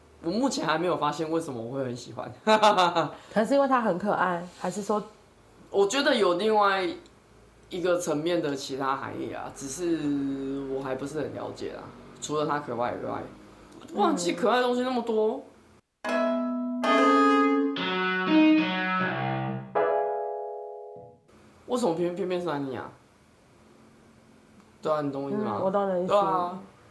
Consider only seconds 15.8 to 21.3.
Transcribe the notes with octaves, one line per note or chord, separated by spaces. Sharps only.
G#3 B3 E5
A3 C4 C#4 G#4 A4
C5
F#3
D#4
F#3
C2
G#4 B4 D5 E5 F5 G#5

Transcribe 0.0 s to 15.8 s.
我目前还没有发现为什么我会很喜欢。可能是因为它很可爱，还是说？我觉得有另外一个层面的其他含义啊，只是我还不是很了解啊。除了它可爱以外，哇，其实可爱的东西那么多，